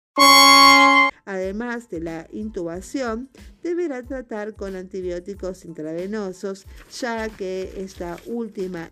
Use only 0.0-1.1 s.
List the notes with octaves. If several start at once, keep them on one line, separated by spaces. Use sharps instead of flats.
C#4 C6 C#6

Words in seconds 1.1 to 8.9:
además de la intubación, deberá tratar con antibióticos intravenosos, ya que esta última